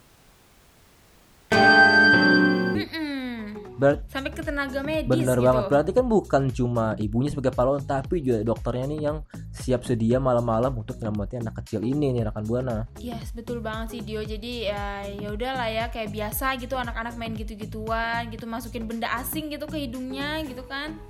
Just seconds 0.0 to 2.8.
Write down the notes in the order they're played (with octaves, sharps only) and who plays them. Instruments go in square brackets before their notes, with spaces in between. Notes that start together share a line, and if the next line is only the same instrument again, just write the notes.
[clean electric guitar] G2 G#3 A3 [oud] D4 F4 G4 [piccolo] G6
[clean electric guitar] A#2 F#3 C4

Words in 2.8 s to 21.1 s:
Hmm. Ber- Sampai ke tenaga medis bener gitu. banget. Berarti kan bukan cuma ibunya sebagai pahlawan tapi juga dokternya nih yang siap sedia malam-malam untuk nyelamatin anak kecil ini nih rekan buana. Yes, betul banget sih Dio. Jadi ya ya udahlah ya kayak biasa gitu anak-anak main gitu-gituan gitu masukin benda asing gitu ke hidungnya gitu kan.